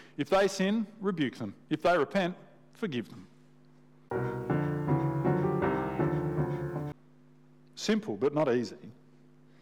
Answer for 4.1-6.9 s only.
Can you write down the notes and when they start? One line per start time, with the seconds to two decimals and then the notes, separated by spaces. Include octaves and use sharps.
4.11 C2 B2 A#4
4.50 F2 D3 F3
4.87 D2 C#3 E3
5.25 F#2 D3 F3 F#4
5.43 G4
5.62 C2 C3 D#3
5.99 D#2 D3 F3 A4
6.37 D2 C#3 F3
6.76 D3